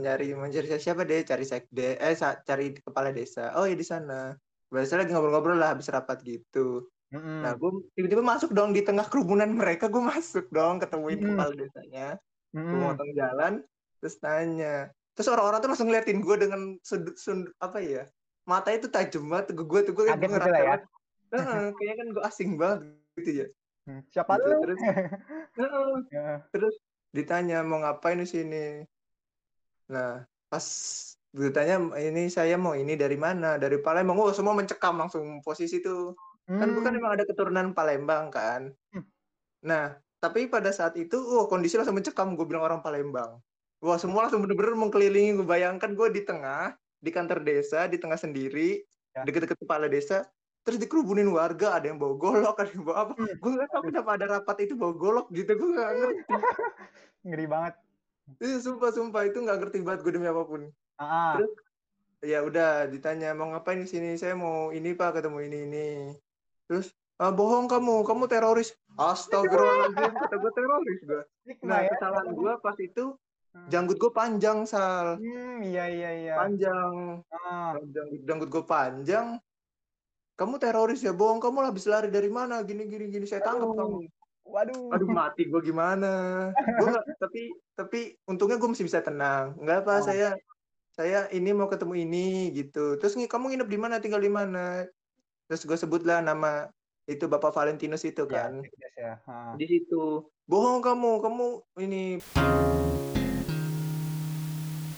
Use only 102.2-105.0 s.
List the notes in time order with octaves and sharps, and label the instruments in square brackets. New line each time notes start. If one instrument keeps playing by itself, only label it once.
[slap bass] D#2 E3 C4 [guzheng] C#3 D#4 F4
[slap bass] F1 G#3 C4
D#3